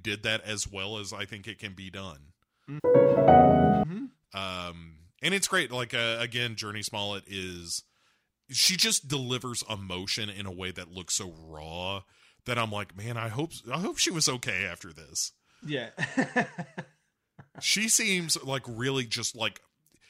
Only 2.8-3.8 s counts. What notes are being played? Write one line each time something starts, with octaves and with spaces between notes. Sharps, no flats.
B4
C#3 A#4 C#5
C#3
C#5 E5
E2 D#5 F#5
E2
G#3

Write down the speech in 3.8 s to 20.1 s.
Um and it's great. Like uh, again Jurnee Smollett is she just delivers emotion in a way that looks so raw that i'm like man i hope i hope she was okay after this yeah, she seems like really just like